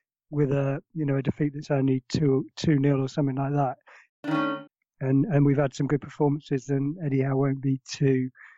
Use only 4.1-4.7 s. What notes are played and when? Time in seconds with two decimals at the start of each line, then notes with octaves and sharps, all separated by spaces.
4.24 D4
4.28 D#3
4.31 C#4
4.35 A3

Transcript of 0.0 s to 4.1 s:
with a you know a defeat that's only two two nil or something like that,